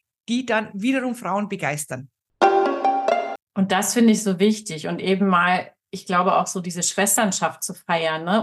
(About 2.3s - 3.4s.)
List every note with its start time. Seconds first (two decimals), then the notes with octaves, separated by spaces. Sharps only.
2.42 F4 G4 G5
2.66 C#4
2.84 G5
3.08 E5 F5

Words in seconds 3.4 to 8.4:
Und das finde ich so wichtig und eben mal ich glaube auch so diese Schwesternschaft zu feiern ne?